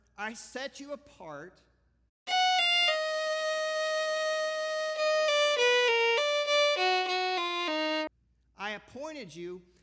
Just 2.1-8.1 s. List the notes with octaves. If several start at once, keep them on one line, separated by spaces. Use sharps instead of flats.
F#5
F5
D#5
D#5
D5
B4
A#4
D5
D5
F#4
F#4
F4
D#4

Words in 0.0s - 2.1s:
I set you apart.